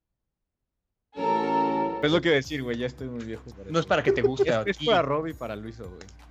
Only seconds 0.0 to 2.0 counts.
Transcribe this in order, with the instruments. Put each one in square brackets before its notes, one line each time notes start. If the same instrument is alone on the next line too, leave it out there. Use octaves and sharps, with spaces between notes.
[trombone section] A1 F#3 C#4 [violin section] A4 A#4